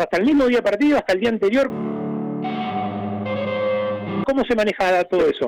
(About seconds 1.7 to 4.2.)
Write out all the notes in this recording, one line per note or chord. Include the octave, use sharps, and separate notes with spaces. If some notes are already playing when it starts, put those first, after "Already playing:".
Already playing: D3 F#3 A3
G#2 D#3 G3 F#5
C5
C#5
C5
E3 G3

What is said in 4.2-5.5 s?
¿Cómo se maneja todo eso?